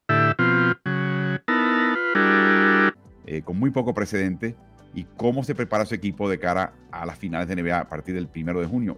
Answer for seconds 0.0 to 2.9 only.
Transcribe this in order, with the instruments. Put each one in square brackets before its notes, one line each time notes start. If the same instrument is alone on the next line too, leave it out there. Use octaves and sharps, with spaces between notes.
[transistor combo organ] A2 D3 E4 G4 E5
B2 F3 C4 F4
C#3 F#3
B3 D#4 E4 A#4 A5
F4 B4
G3 D4 E4 F#4 G#4 A#4